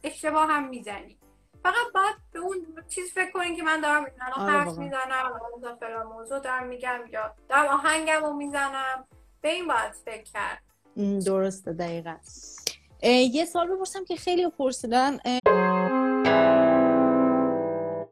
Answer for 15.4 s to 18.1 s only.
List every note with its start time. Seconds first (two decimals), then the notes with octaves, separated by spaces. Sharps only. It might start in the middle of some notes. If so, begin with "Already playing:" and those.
15.46 F#3 G#4 C5
15.89 C4
16.25 G#2 E3 G3